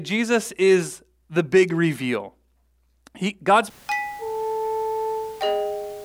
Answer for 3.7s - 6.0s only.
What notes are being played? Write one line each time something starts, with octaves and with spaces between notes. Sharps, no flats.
G#5 B6
A4
G#4 D#5 G5